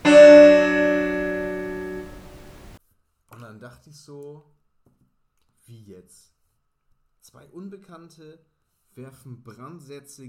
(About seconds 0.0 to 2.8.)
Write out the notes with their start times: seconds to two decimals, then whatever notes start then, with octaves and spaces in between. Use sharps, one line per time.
0.05 F#3 D4